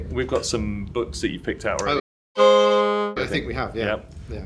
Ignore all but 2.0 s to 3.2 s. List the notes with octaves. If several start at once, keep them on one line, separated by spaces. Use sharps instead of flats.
G#3 C5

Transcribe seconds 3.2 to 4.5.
Oh, I think we have, yeah. Yep. Yeah.